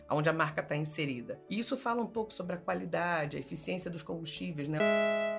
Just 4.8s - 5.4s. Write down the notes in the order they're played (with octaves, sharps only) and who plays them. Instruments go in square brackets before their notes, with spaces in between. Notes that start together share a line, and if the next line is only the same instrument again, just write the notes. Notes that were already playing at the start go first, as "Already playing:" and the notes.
Already playing: [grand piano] G#3 [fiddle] E5